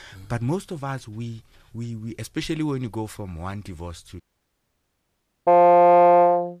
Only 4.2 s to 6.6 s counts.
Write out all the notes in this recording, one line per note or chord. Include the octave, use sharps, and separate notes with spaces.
F3